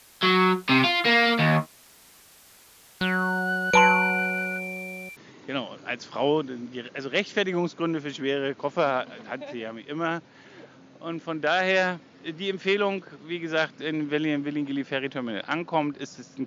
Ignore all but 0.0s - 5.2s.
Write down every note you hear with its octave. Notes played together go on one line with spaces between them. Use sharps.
F#3
C3
F4
A#3
D#2
F#3 F#6
F#3 B4 A5 C6 D7